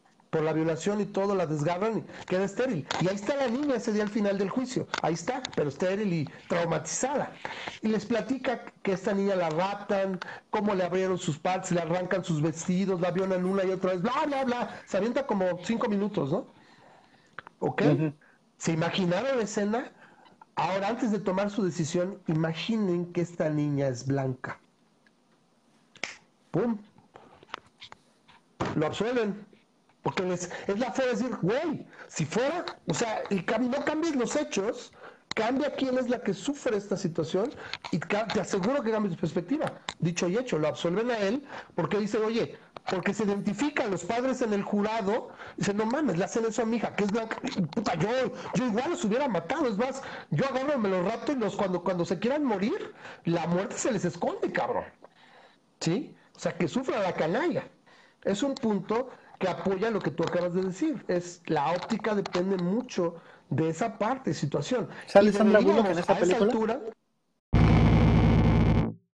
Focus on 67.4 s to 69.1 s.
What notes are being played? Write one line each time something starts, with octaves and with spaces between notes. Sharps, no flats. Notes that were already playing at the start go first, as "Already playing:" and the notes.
A1 D#2